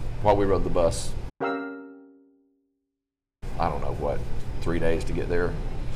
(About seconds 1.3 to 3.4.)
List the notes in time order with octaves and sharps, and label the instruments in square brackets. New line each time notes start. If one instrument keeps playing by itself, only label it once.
[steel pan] C#4 G4 A#4 F5 A#5 E6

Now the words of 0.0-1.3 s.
while we rode the bus.